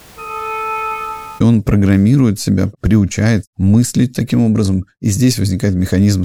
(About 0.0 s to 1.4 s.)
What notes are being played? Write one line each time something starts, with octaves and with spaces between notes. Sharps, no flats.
A4 D#6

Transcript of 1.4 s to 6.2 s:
он программирует себя, приучает мыслить таким образом. И здесь возникает механизм